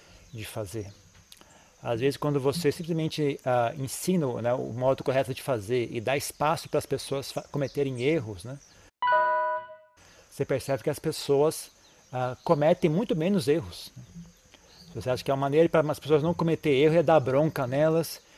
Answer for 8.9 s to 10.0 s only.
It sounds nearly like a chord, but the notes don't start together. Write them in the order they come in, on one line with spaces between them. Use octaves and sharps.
B5 F#6 D#5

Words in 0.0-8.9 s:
de fazer. Às vezes, quando você simplesmente uh, ensina né, o modo correto de fazer e dá espaço para as pessoas cometerem erros, né,